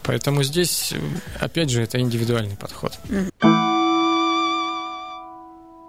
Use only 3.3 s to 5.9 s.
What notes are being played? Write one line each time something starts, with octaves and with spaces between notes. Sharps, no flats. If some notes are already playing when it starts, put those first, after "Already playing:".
E3 A3 E4 F#5 D6 G6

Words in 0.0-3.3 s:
Поэтому здесь, опять же, это индивидуальный подход.